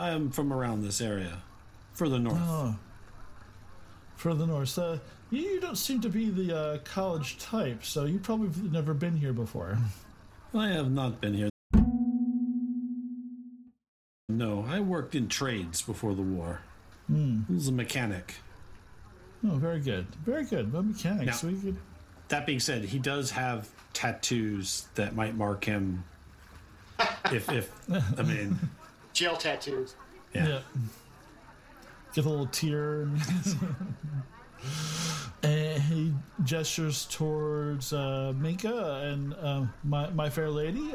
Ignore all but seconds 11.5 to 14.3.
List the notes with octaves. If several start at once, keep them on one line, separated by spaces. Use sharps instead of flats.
A#3 B3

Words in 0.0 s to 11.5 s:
I am from around this area, further north. Oh, further north. Uh, you don't seem to be the uh, college type, so you probably have never been here before. I have not been here.